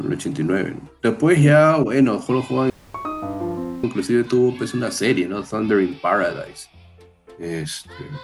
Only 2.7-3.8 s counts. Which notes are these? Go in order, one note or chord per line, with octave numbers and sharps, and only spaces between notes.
C#6
D#4 D#6
G2
F3
C4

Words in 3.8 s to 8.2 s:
inclusive tuvo pues una serie, ¿no? Thunder in Paradise. Este,